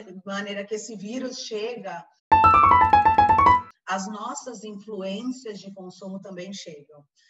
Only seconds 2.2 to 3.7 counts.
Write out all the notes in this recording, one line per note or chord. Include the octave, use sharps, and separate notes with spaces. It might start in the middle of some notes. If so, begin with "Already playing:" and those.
A5
E6
D6
C#6
B5
A5
G#5
A5
G#5
A5
C#6
B5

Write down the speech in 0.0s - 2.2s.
maneira que esse vírus chega,